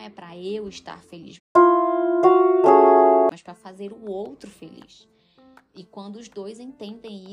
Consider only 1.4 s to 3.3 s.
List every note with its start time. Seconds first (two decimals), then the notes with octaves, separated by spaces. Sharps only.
1.55 E4 F4
2.23 F#4 F5
2.64 A3 C#4 G#4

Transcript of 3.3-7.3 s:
mas para fazer o outro feliz. E quando os dois entendem